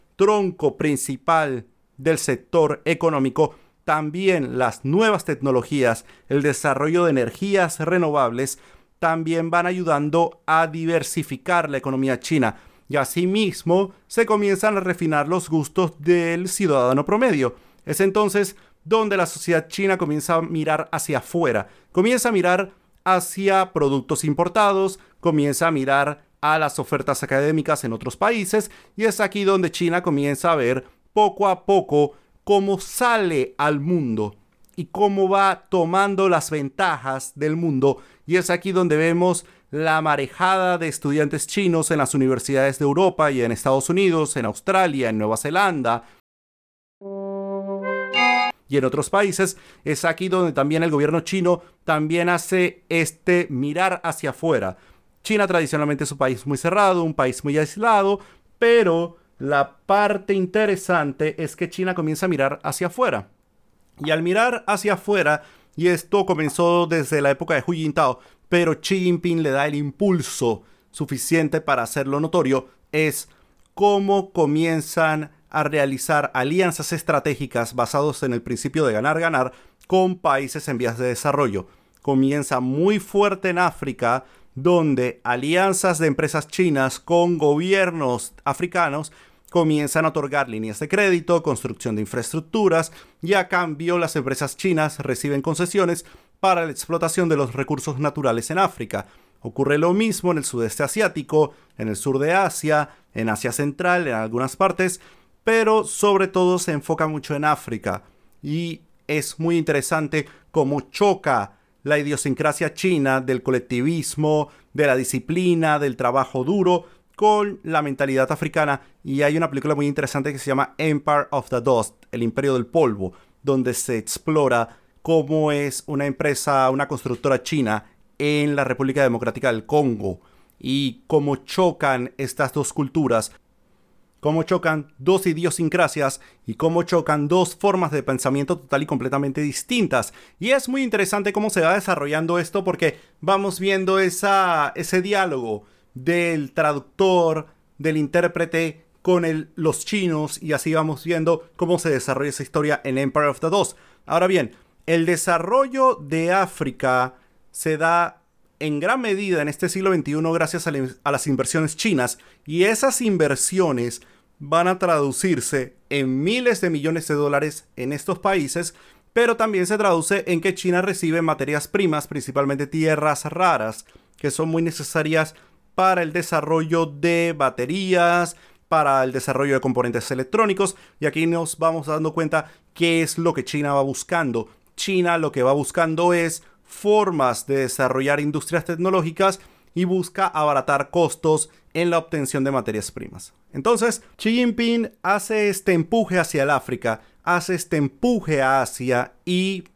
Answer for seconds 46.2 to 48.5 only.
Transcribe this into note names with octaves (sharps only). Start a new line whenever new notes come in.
G3
C5
B3 G#5 D#6 C7 C#7 F7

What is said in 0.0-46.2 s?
tronco principal del sector económico, también las nuevas tecnologías, el desarrollo de energías renovables, también van ayudando a diversificar la economía china y asimismo se comienzan a refinar los gustos del ciudadano promedio es entonces donde la sociedad china comienza a mirar hacia afuera, comienza a mirar hacia productos importados, comienza a mirar a las ofertas académicas en otros países y es aquí donde China comienza a ver poco a poco cómo sale al mundo y cómo va tomando las ventajas del mundo. Y es aquí donde vemos la marejada de estudiantes chinos en las universidades de Europa y en Estados Unidos, en Australia, en Nueva Zelanda,